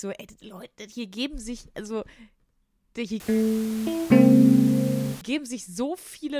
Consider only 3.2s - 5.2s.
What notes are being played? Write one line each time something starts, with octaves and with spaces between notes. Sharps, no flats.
A3
E4
C#3 G#3 A#3 C4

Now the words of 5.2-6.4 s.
geben sich so viele